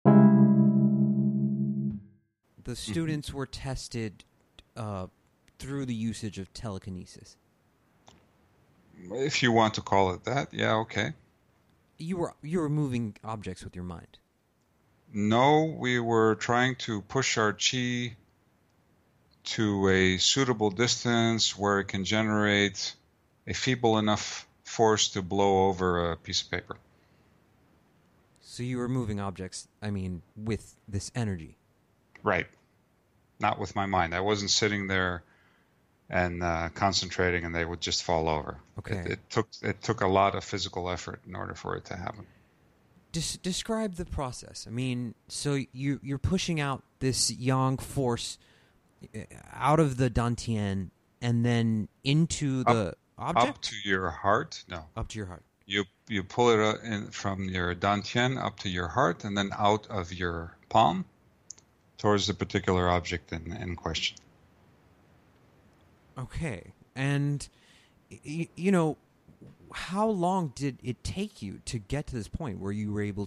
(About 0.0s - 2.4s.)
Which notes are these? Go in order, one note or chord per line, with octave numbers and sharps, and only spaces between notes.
C#3 G3 G#3 E4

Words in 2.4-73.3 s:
the students mm-hmm. were tested uh, through the usage of telekinesis. If you want to call it that, yeah, okay. You were you were moving objects with your mind. No, we were trying to push our chi to a suitable distance where it can generate a feeble enough force to blow over a piece of paper. So you were moving objects, I mean, with this energy. Right. Not with my mind. I wasn't sitting there and uh, concentrating, and they would just fall over. Okay. It, it, took it took a lot of physical effort in order for it to happen. Des- describe the process. I mean, so you you're pushing out this yang force uh, out of the dantian and then into the up, object. Up to your heart. No. Up to your heart. You you pull it in from your dantian up to your heart, and then out of your palm towards the particular object in, in question. Okay. And, you know, how long did it take you to get to this point where you were able